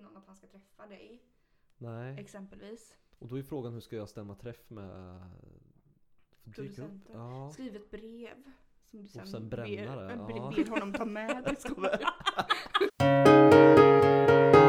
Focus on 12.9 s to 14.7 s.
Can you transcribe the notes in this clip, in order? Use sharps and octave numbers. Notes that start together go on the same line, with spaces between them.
C#3
D#4 G#4
C#3 A#4
C#3 G#4
C#3
C#3 A#4
D#3 G#4